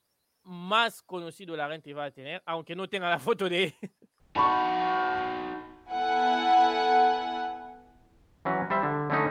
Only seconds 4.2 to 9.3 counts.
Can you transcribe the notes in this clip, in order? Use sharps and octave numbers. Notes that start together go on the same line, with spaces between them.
D#4 F#4 A5 B5 C#6
B3 E4 A4 F#5 G#5
E3 F#3 C#4
G3 C5 E5
D3
D3 A3 C#4 D#4